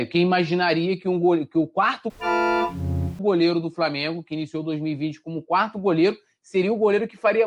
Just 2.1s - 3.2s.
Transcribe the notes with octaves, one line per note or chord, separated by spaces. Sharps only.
A3 F4 B4 A5 D6 F6
F2 C#3